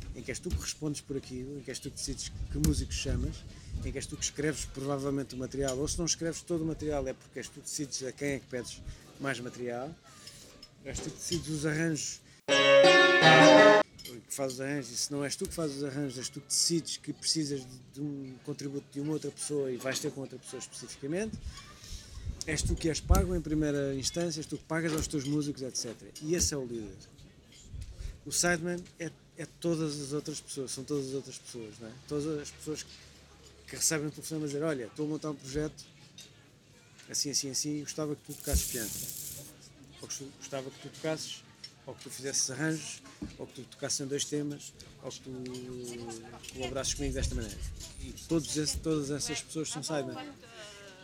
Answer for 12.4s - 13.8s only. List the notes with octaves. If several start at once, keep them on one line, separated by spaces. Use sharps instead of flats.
C#3 C#5
F4 F#4
B2 D#3 A#3
D4 C5
G#3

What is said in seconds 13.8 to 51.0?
que fazes os arranjos, e se não és tu que fazes os arranjos, és tu que decides que precisas de, de um contributo de uma outra pessoa e vais ter com outra pessoa especificamente, és tu que és pago em primeira instância, és tu que pagas aos teus músicos, etc. E esse é o líder. O sideman é, é todas as outras pessoas, são todas as outras pessoas, não é? Todas as pessoas que, que recebem o telefone a dizer: Olha, estou a montar um projeto assim, assim, assim, gostava que tu tocasses piano. Ou gostava que tu tocasses, ou que tu fizesses arranjos, ou que tu tocasses em dois temas, ou que tu colaborasses comigo desta maneira. E todos esse, todas essas pessoas são sidemen.